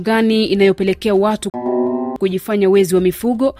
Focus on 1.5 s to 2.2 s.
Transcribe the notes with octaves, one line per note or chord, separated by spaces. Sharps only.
B2
C3
C3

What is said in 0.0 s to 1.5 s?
gani inayopelekea watu